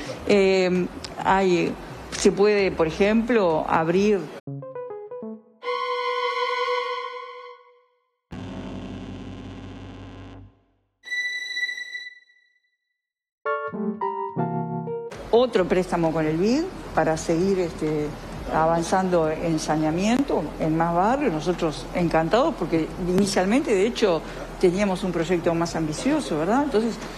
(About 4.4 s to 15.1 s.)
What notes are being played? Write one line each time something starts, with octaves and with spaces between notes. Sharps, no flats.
C#3
C5
B4
G#4
B4
A3
B4 C6 C#6
G1 F#2 C3
B6
A4 D5 C#6 F6 A6
F#3 G#3 A3 G4
G4 A#5 B5
C3 E3 A#3 F#4 F5 A5
A#4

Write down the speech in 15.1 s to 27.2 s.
otro préstamo con el BID para seguir este, avanzando en saneamiento, en más barrios. Nosotros encantados porque inicialmente, de hecho, teníamos un proyecto más ambicioso, ¿verdad? Entonces,